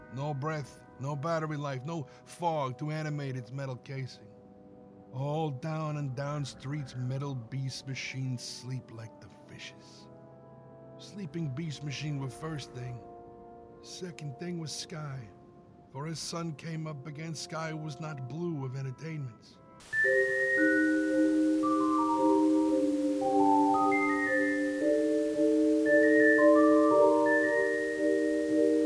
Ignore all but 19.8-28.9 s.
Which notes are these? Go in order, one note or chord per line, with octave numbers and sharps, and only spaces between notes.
A6
G4 C5 A#6
A#6
A#6
D#4 G4 C5 F#6
D#4 G4 C5
D#4 G4 C5 D6
C6
A#5
D#4 G4 C5
D4 G4 C5
D4 G4 C5 G5
A5
G5
D4 G4 C5 D#6
C7
A#6
D4 G4 C5 A6
D#4 A4 D5
D#4 A4 D5
D#4 A4 D5 A6
A#6
A6
D#4 A4 D5 C6
D6
C6
D#4 G4 A#4 D5 A#5
C6
A6
D#4 G4 A#4 D5 A#6
D#4 G4 A#4 D5
D#4 G4 A#4 D5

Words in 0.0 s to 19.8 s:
no breath, no battery life, no fog to animate its metal casing. All down and down streets, metal beast machines sleep like the fishes. Sleeping beast machine were first thing. Second thing was sky. For as sun came up again, sky was not blue of entertainments.